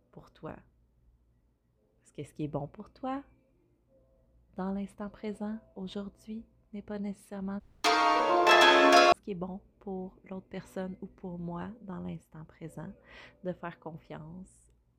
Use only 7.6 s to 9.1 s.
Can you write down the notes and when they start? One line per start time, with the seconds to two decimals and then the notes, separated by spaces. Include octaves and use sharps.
7.84 D#4 A4 A#4 F5 C#6
8.15 B4 C#5
8.29 F4
8.47 G#3 G#4 E5 F5 A5
8.61 A3 C#4 C#5
8.92 D5 F5 C#6 E6